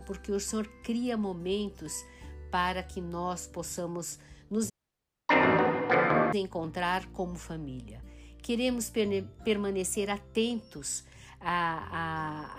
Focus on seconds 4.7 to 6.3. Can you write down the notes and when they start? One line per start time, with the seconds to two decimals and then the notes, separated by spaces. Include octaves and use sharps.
5.29 F#2 D#3 C4 D4 A#5
5.43 A1
5.59 B3
5.90 D3 F3 B3
6.10 D#2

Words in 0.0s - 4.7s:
porque o Senhor cria momentos para que nós possamos nos